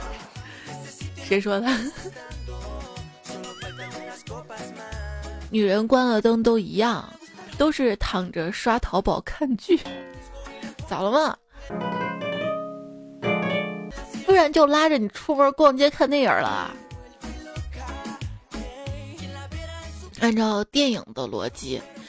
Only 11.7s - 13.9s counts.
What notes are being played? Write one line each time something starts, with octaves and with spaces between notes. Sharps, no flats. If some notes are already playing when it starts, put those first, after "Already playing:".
Already playing: C#3 F3 G#3
B4
B4
C5
D5
D5
D#5
D3 F3 G#3 D5
C#5
D5